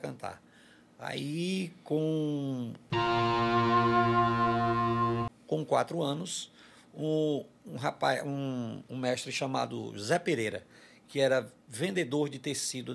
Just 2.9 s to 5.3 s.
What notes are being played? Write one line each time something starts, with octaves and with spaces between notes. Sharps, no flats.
A#2 F4 A#5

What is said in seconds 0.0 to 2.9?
cantar. Aí, com,